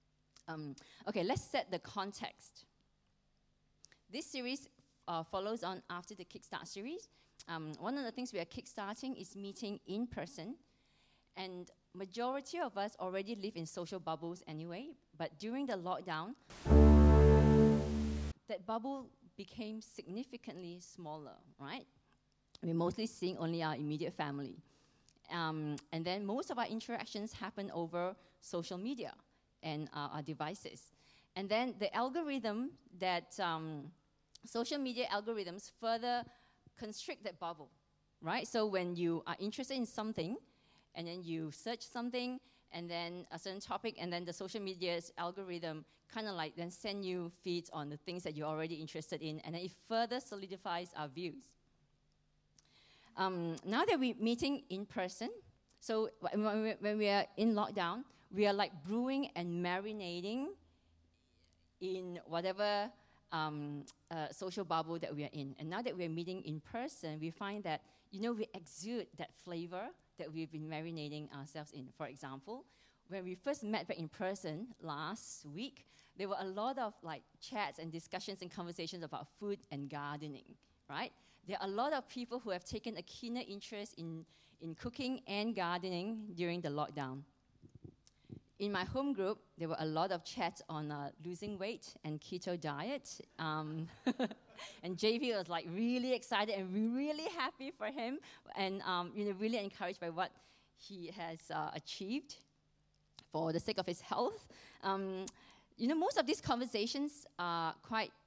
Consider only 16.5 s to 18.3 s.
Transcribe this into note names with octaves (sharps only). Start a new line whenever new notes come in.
D2 A3